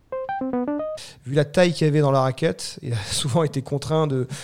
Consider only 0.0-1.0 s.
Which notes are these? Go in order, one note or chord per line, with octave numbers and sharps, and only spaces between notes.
C5
G5
C4
B3
D4
D#5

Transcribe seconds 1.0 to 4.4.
vu la taille qu'il y avait dans la raquette, il a souvent été contraint de,